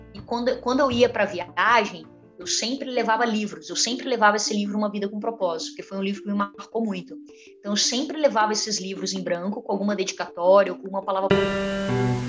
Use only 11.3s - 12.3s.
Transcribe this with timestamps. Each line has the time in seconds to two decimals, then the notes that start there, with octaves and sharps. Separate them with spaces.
11.31 G3
11.89 B2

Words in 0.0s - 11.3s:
E quando, quando eu ia para a viagem, eu sempre levava livros, eu sempre levava esse livro Uma Vida com Propósito, porque foi um livro que me marcou muito. Então, eu sempre levava esses livros em branco, com alguma dedicatória ou com uma palavra